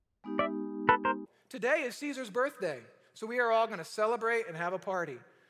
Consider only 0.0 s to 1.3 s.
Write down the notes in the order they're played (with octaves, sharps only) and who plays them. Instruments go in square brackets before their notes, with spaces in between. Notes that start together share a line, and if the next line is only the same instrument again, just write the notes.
[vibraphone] G#3 B3 D#4 G4
[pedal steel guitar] D5 E5
A4 B4
A#4 C5